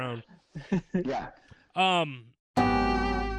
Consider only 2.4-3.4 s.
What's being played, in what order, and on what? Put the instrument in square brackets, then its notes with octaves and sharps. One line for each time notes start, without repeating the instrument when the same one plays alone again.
[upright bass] G#1 [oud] F#2 F#3 [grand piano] B3 [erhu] G4